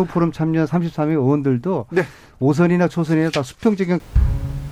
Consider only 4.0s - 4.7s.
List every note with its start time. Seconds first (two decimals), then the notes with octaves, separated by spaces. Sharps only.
4.16 C#3